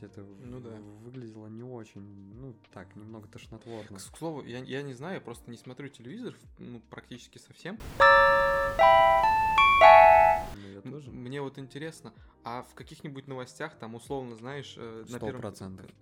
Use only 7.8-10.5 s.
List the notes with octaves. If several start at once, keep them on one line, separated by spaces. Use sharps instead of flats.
C#5 A#5 D6 E6 A6
E5 G5 B5
A5
C#6 D7
E5 F#5 G#5 A5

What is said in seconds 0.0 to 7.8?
Это ну, да. выглядело не очень, ну, так, немного тошнотворно. К слову, я, я не знаю, я просто не смотрю телевизор, ну, практически совсем.